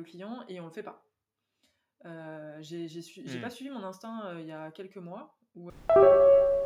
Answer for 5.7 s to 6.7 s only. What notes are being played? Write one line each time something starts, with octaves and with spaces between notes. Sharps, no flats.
E5
G4
C#5